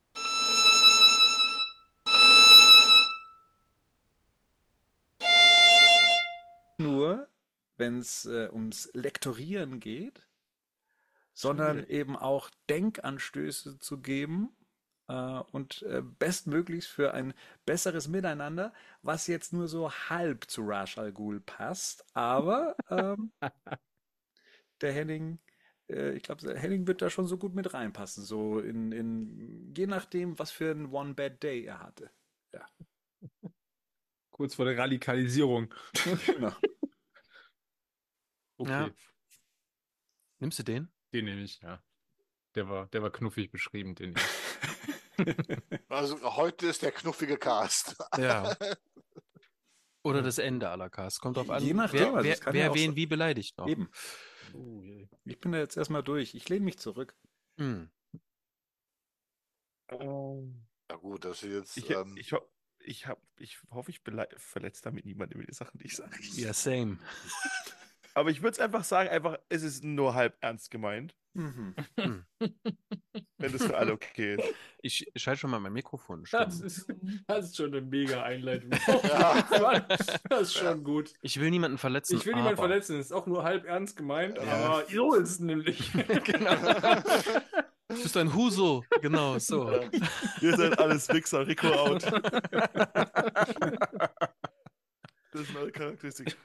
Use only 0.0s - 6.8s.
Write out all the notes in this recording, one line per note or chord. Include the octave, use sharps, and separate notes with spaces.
E6
E6
F5